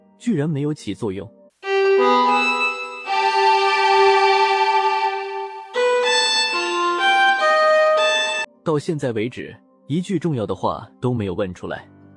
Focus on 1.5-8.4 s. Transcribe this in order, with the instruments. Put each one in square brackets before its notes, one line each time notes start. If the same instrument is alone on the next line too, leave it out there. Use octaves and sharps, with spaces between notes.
[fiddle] G4
B3 G#4
E6
[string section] G4 A5
[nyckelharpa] B4
A5
F4
G5
D#5
A5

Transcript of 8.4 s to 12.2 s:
到现在为止一句重要的话都没有问出来。”